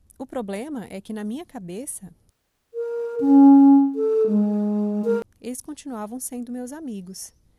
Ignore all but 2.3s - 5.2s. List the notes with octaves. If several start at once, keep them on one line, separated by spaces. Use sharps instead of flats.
A#4
C#4
A4
G#3
A#4